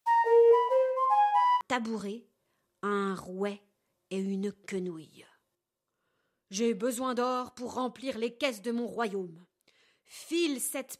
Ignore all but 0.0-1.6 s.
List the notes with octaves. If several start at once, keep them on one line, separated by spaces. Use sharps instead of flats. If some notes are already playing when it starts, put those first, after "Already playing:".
A#5
A#4
B5
C5
C6
G#5
B5